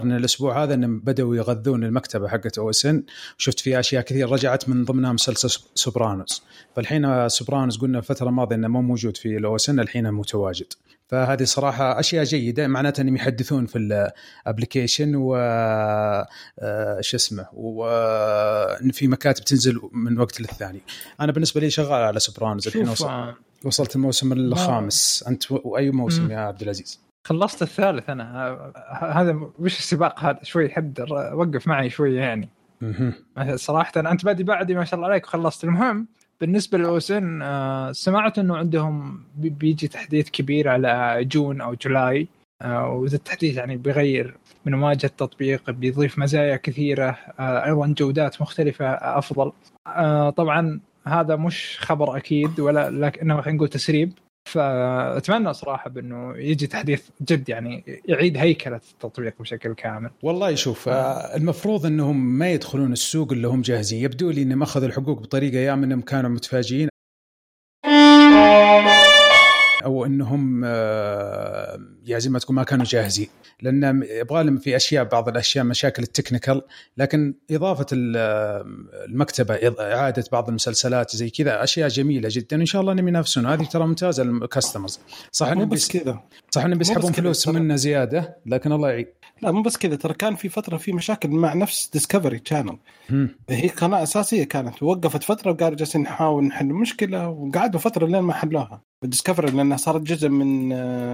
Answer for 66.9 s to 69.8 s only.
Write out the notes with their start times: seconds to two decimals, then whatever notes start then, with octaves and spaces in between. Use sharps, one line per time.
67.87 D4
68.33 G#3
68.87 D5
69.32 C#6